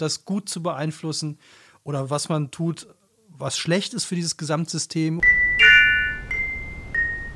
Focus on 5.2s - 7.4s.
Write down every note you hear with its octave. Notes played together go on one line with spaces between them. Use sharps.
B6
F#6 A6 A#6 C7 D7 F7
C7
A#6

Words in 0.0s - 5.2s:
das gut zu beeinflussen oder was man tut, was schlecht ist für dieses Gesamtsystem